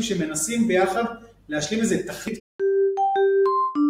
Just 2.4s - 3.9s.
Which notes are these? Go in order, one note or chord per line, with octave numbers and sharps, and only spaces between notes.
G4
G5
G4
C6
D4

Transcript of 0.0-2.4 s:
שמנסים ביחד להשלים איזו תכלית